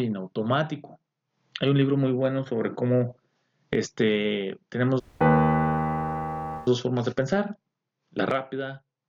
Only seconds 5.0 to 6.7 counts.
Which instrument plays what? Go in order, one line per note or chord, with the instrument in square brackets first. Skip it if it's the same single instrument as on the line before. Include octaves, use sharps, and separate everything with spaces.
[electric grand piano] D#2 B4